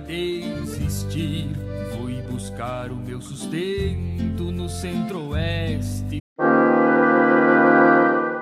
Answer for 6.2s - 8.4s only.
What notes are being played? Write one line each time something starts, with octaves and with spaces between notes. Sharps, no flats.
D#3 F3 A#3 C#4 G4 B4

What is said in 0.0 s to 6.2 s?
desistir. Fui buscar o meu sustento no centro-oeste